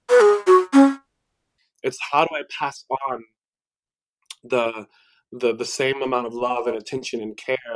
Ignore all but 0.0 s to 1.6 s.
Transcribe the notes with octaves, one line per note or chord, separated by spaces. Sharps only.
B4
G#4
F#4
C#4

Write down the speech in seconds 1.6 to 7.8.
it's how do I pass on the the the same amount of love and attention and care